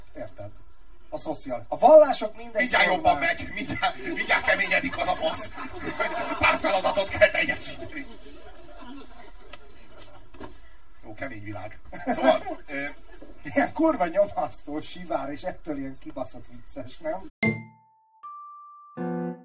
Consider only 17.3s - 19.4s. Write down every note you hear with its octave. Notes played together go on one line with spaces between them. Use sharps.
A#2 D#3 A3 A5 C7
D6
F3 B3